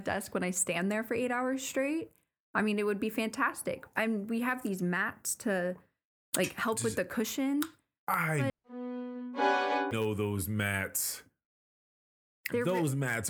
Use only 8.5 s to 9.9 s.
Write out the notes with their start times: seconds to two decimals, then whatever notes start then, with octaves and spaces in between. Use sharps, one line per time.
8.69 B3
9.36 C#4 D4 G4 B4 F#5 G#5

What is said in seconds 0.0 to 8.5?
desk when I stand there for eight hours straight, I mean, it would be fantastic. And we have these mats to like help with the cushion. I